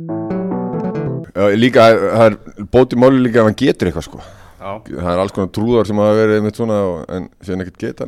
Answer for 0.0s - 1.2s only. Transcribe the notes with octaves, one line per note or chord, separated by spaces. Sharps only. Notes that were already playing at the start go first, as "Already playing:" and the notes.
Already playing: E3
A2
F#3 G3
B2
E3 A3
F#3
D3 E3
C3